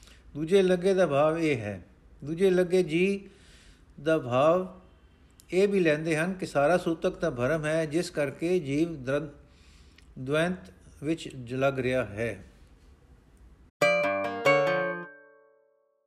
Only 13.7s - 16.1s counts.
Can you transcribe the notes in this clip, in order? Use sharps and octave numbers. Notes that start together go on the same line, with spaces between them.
F3 D5
G2
A#3
D3 C#5
F3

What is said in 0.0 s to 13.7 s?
ਦੂਜੇ ਲੱਗੇ ਦਾ ਭਾਵ ਇਹ ਹੈ। ਦੂਜੇ ਲੱਗੇ ਜੀ ਦਾ ਭਾਵ ਇਹ ਵੀ ਲੈਂਦੇ ਹਨ ਕਿ ਸਾਰਾ ਸੂਤਕ ਤਾਂ ਭਰਮ ਹੈ, ਜਿਸ ਕਰਕੇ ਜੀਵ ਦਵੈਂਤ ਵਿੱਚ ਜਲਗ ਰਿਹਾ ਹੈ।